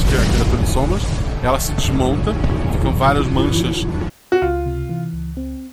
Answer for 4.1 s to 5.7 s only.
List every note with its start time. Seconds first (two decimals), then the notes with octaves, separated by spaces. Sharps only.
4.32 F#4
4.42 C#2 F4
4.66 C3
4.90 E3
5.13 C#2
5.37 C4